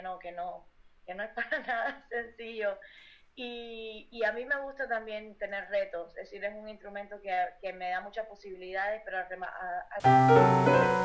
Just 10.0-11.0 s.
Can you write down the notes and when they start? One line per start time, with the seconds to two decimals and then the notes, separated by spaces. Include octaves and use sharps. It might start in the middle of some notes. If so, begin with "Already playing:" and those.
10.04 C3 G4
10.28 A#4
10.35 F#3 A4
10.66 F#3 B4
10.73 C5
10.81 B4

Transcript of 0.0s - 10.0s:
no, que no, que no es para nada sencillo. Y, y a mí me gusta también tener retos, es decir, es un instrumento que, que me da muchas posibilidades, pero a,